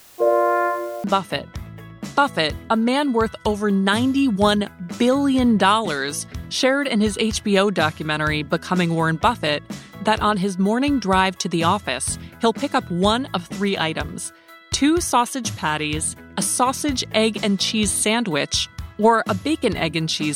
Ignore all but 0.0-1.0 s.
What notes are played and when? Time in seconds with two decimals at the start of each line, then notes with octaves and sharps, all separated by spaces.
0.20 F4 A#4 D5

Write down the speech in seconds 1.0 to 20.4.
Buffett. Buffett, a man worth over $91 billion, shared in his HBO documentary, Becoming Warren Buffett, that on his morning drive to the office, he'll pick up one of three items two sausage patties, a sausage, egg, and cheese sandwich, or a bacon, egg, and cheese